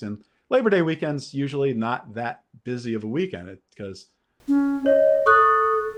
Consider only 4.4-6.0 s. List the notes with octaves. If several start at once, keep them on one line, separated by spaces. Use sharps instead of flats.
C#4
C#5 D#5
A4 C#6 D#6 F#6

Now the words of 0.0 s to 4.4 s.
And Labor Day weekend's usually not that busy of a weekend because